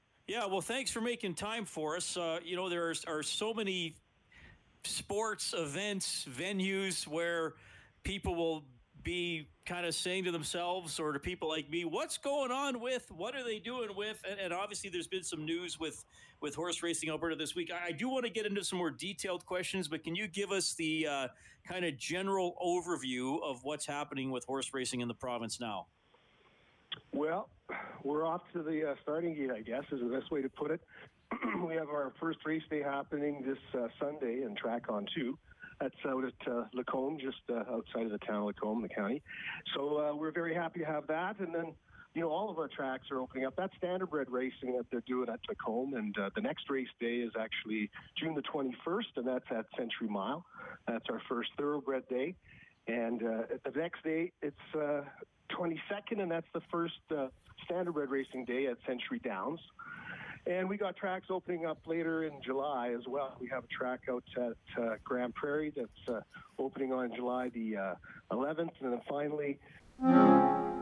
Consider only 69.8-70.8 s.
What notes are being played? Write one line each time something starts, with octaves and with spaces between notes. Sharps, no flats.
C#3 F3 G#3 C4 C#4